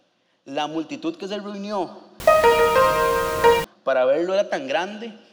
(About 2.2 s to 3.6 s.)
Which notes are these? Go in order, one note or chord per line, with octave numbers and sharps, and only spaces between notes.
D#5
A#4
A#4
C5
A#4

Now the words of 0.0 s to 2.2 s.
La multitud que se reunió